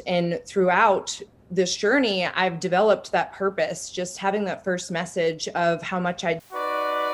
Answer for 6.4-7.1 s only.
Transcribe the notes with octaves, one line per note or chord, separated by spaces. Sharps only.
D#4 F#4 B4 D5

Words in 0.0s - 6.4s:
And throughout this journey, I've developed that purpose, just having that first message of how much I'd